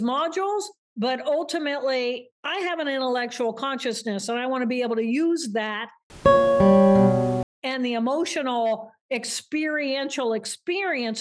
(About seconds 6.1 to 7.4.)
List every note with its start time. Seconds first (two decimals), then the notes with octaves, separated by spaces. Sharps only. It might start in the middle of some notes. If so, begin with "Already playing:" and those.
6.25 A#2 C#5
6.60 G3
6.95 B2